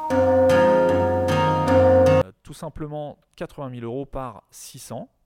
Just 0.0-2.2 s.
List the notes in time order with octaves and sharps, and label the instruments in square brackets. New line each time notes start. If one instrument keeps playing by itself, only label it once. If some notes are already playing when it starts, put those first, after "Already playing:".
Already playing: [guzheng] D#4
[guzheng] F#2 [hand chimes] C4 C5
[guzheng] F3 G#3 D#4
F#2
D#3 A#3 D#4 A#4
[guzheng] F#2 [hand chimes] C4 C5
[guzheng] D#3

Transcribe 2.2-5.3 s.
tout simplement 80 000 euros par 600,